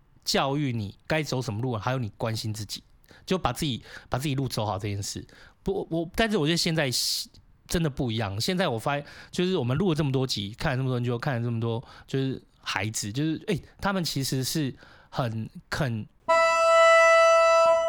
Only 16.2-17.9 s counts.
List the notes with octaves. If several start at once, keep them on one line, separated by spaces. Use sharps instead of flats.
E5 B5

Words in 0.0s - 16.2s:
教育你该走什么路，还有你关心自己，就把自己把自己路走好这件事。我，我但是我觉得现在真的不一样。现在我发现，就是我们录了这么多集，看了这么多人，就看了这么多，就是孩子，就是哎、他们其实是很肯